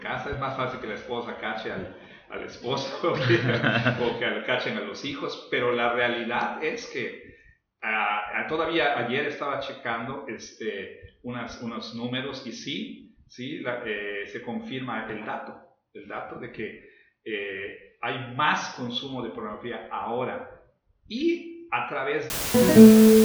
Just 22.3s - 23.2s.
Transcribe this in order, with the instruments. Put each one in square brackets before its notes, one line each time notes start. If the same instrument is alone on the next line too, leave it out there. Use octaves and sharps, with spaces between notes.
[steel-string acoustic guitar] B3
F#3
D#4
A3